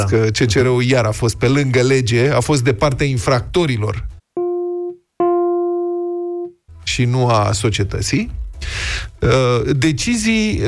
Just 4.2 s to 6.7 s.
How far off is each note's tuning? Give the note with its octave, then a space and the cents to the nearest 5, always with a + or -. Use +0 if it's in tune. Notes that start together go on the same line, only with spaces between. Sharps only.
F4 +15
F4 +0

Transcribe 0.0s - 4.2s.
că CCR-ul iar a fost pe lângă lege, a fost de partea infractorilor